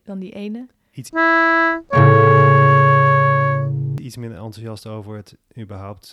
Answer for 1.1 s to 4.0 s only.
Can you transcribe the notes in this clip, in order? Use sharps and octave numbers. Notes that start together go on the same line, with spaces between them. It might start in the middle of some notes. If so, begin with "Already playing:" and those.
E4
A2 C#3 A#3 C#5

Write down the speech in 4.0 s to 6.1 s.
iets minder enthousiast over het überhaupt